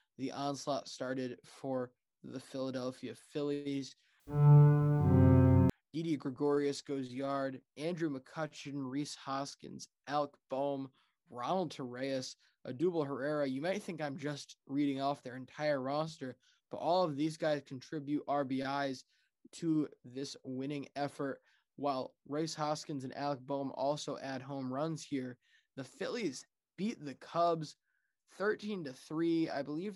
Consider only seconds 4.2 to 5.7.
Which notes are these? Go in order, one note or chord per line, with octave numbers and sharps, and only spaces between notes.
D3
F#2 C3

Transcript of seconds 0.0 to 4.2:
the onslaught started for the Philadelphia Phillies.